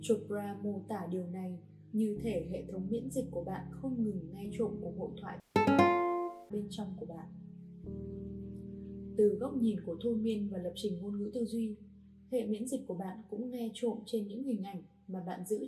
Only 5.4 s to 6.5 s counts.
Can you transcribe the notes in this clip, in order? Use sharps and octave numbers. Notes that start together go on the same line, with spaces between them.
A4
C#4
F4